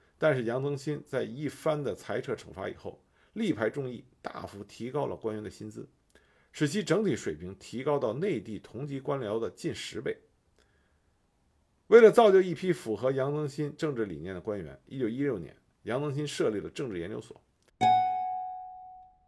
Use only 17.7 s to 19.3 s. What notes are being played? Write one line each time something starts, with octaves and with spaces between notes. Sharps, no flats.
F#5 G#5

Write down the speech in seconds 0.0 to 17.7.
但是杨增新在一番的裁撤惩罚以后，力排众议，大幅提高了官员的薪资，使其整体水平提高到内地同级官僚的近十倍。为了造就一批符合杨增新政治理念的官员，1916年，杨增新设立了政治研究所，